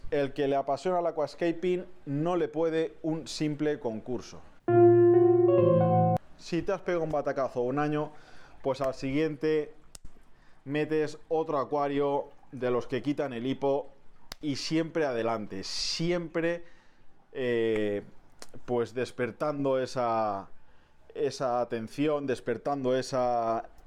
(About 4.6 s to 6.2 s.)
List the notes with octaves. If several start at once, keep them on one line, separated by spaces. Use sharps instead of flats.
A#2 F4
F#4
C#5
A2 E3 C5
F#5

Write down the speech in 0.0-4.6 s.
el que le apasiona el aquascaping no le puede un simple concurso.